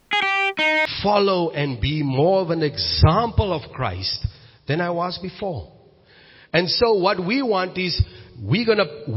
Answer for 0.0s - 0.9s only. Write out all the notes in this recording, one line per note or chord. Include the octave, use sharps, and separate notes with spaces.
G#4
G4
D#4